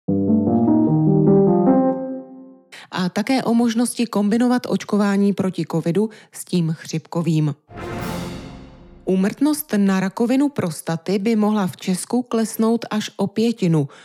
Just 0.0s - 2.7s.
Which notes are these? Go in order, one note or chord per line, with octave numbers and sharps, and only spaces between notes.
G2
A3
A#2
D#4
D#3
G3
G3
F3
C4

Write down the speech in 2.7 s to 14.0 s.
a také o možnosti kombinovat očkování proti covidu s tím chřipkovým. Úmrtnost na rakovinu prostaty by mohla v Česku klesnout až o pětinu.